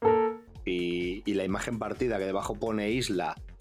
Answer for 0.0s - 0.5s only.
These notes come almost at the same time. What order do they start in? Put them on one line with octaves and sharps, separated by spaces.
A#3 A4 A#4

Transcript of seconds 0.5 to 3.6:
y, y la imagen partida que debajo pone isla